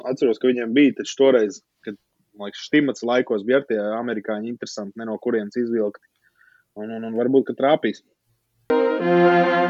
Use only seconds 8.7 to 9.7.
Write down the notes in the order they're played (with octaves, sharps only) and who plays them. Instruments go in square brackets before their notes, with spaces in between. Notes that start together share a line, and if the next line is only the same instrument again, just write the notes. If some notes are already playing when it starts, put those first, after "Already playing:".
Already playing: [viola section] C4 D#4 A#4
F3 C4 F4